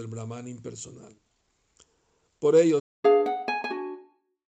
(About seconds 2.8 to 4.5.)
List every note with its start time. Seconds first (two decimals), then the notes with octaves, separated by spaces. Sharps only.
3.04 D4 G#4 B4 F5
3.26 F#5
3.48 G#5
3.64 G#5
3.70 D4 F#4